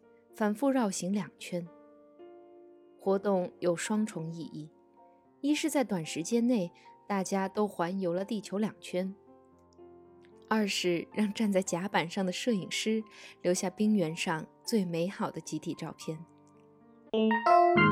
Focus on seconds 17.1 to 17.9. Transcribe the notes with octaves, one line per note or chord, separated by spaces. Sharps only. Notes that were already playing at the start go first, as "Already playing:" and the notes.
A3
A#5
F4 E5
D#2 G#2 C6 F6